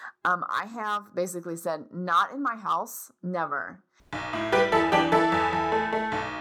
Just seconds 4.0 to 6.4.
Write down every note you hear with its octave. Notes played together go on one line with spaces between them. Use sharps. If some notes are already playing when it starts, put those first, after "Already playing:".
B1
A2
G3 G4 B4
E2 E4 A4
E3 D4 G4
E3 E4 A4
E2
E2
A3
A3
B1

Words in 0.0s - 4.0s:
um, I have basically said, not in my house, never.